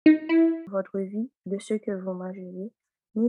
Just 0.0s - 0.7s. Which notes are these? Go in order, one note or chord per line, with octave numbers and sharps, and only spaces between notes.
D#4
E4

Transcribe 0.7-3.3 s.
votre vie de ce que vous mangerez, ni